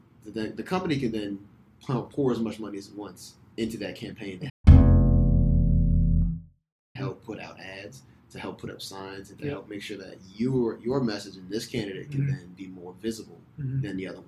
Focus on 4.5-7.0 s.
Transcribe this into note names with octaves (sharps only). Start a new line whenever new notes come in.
F1 E2